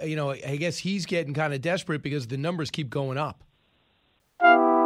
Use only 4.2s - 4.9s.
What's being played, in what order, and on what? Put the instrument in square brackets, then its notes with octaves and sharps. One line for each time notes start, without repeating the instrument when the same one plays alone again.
[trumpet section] B3 E4 G4 F5